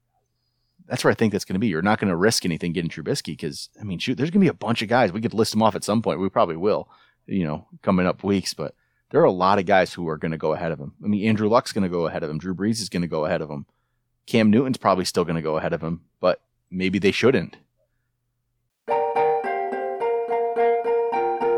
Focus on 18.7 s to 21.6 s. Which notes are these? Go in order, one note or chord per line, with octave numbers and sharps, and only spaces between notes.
A#4 D5 G5 A#5
A#4 D5 G5 A#5
G4 C5 F5
G4 C5 F5
A#4 F5 A#5
A#4 F5 A#5
A#4 F5 A#5
A#4 F5 A#5
F4 A#4 G5 A#5
F4 A#4 G5 A#5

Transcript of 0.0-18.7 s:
That's where I think that's going to be. You're not going to risk anything getting Trubisky because I mean, shoot, there's going to be a bunch of guys. We could list them off at some point. We probably will, you know, coming up weeks. But there are a lot of guys who are going to go ahead of him. I mean, Andrew Luck's going to go ahead of him. Drew Brees is going to go ahead of him. Cam Newton's probably still going to go ahead of him, but maybe they shouldn't.